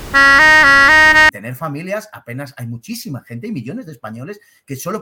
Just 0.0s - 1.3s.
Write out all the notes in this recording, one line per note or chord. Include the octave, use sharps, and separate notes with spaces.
C#4
D#4
C#4
D#4
D#4